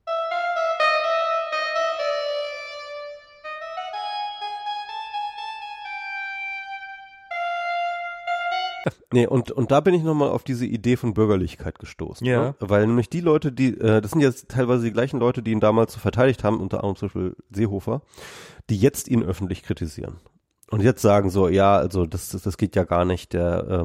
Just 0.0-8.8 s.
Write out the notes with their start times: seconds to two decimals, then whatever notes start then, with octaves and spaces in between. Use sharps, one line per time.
0.07 E5
0.31 F5
0.56 E5
0.80 D#5
1.04 E5
1.52 D#5
1.75 E5
1.99 D5
3.44 D#5
3.61 E5
3.77 F#5
3.93 G#5
4.41 G#5
4.66 G#5
4.89 A5
5.14 G#5
5.38 A5
5.61 G#5
5.85 G5
7.31 F5
8.27 F5
8.51 F#5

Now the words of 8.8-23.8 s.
nee, und, und da bin ich nochmal auf diese Idee von Bürgerlichkeit gestoßen. Ja. Ne? Weil nämlich die Leute, die, äh, das sind jetzt teilweise die gleichen Leute, die ihn damals so verteidigt haben, unter anderem zum Beispiel Seehofer, die jetzt ihn öffentlich kritisieren. Und jetzt sagen so, ja, also das, das, das geht ja gar nicht, der äh,